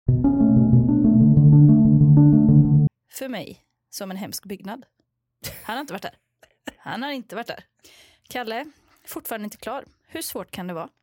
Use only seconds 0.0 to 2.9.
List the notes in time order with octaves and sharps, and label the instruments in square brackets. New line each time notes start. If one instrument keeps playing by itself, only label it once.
[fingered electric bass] B2
C#4
A3
B2
B2
D4
A3
D3
D3
D4
A3
D3
D3
D4
A3
D3
D3